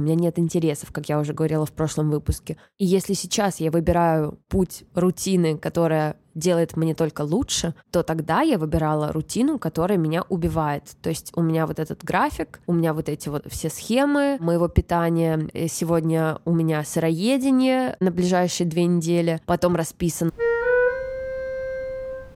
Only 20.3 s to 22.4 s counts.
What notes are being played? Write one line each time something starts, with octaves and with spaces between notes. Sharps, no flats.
A#4
B4
C5